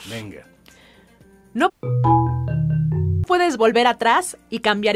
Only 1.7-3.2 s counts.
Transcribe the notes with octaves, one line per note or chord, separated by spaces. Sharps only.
B2
E2 G#5 B5
E2
D#3
D#3
F#2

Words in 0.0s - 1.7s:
Venga. No